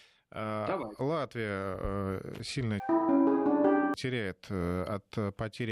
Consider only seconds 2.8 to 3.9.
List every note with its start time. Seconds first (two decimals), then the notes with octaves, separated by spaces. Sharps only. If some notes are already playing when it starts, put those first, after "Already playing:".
Already playing: G5
2.89 E4
3.09 C#4
3.27 G#4
3.46 D4
3.64 G4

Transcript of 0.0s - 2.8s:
А, Давай. Латвия сильно